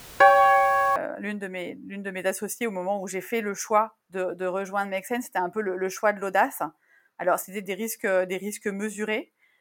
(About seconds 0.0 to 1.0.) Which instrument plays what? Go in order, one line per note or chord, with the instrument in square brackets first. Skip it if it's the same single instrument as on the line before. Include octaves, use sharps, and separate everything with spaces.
[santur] C#5 G5